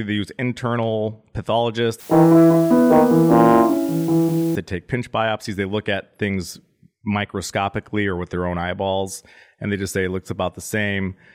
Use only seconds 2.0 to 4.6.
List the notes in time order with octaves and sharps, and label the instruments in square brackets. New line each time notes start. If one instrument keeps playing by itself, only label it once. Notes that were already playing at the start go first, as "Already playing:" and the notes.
[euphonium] D#3 [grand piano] E3
[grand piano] E4
E4
B3
[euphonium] D#3 [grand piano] A#3
[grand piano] E3
[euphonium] A#2 [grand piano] C#4
[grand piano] E4
C#4
E3
E3
E3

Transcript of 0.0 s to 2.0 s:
They use internal pathologists.